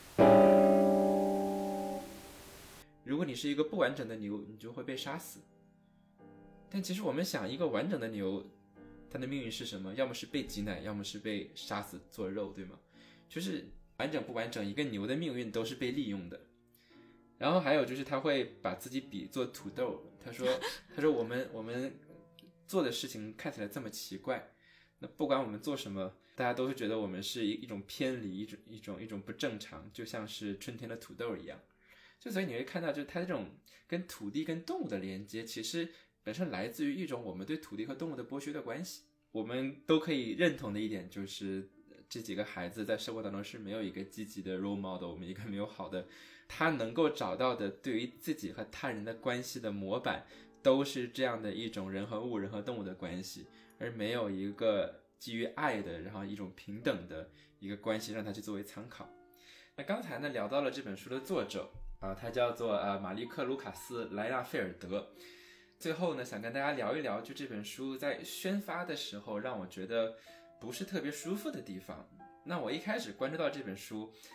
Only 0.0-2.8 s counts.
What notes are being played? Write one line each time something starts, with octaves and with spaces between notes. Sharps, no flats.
G3 C#4 D4 E4 G#4